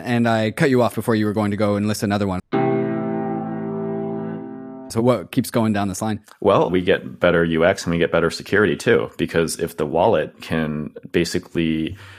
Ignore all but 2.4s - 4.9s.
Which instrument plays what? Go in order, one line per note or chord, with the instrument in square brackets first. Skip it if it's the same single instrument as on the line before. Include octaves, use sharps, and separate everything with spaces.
[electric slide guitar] A2 E3 [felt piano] C3